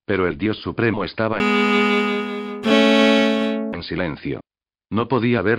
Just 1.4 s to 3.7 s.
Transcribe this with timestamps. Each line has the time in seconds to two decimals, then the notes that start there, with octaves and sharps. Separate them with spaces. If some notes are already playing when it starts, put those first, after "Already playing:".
Already playing: G#3 B3
2.65 A3 C#4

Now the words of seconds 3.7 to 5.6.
en silencio. No podía ver